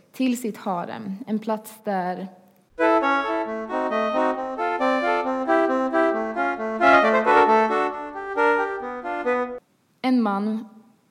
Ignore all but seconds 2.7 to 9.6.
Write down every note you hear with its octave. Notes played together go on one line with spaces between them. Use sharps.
E4 A4 B4
C#4 C#5
E4 A4
A3
C4 D#4 F#4
A3 D#5
C4 D#4 F#4
C4
F4 A4
C4 D5
F4 A4
C4
E4 G4
C4
E4 G4
A3
C#4 F4
A3
C#4 F4 E5
D#5
A3 D5
C5
D4 F#4 A4 B4
A#4
A3 A4
D4 F#4 A4
D4
G4
D4 A#4
G4
B3
D4 F4
B3 B4